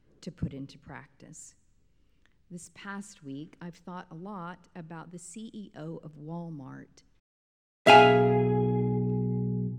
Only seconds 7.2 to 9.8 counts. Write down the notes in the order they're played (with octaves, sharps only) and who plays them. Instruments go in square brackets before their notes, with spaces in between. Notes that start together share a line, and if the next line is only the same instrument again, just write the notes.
[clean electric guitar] B1 G#4 [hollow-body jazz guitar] E5 F5 G#5